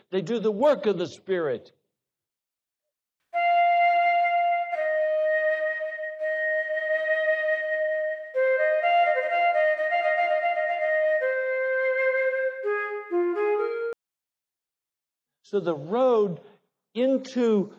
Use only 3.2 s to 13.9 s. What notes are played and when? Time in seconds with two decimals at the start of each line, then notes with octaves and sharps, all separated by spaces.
3.34 F5
4.71 F5
4.76 D#5
6.20 D#5
8.34 C5
8.58 D#5
8.82 F5
9.06 D#5
9.15 C5
9.22 D#5
9.30 F5
9.54 D#5
9.77 D#5
9.90 F5
10.03 D#5
10.16 F5
10.29 D#5
10.41 F5
10.55 D#5
10.67 F5
10.80 D#5
11.21 C5
12.64 G#4
13.11 F4
13.35 G#4
13.58 A#4